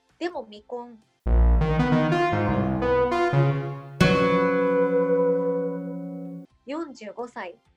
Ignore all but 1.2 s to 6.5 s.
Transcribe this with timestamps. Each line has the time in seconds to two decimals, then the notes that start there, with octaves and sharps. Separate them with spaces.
1.26 A#1
1.61 D#3
1.79 B3
1.92 D#3
2.12 F4
2.32 G#2
2.48 C2
2.82 B3
3.11 F4
3.33 C#3
4.00 F3 F#3 C#4 B4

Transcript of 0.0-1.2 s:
でも未婚。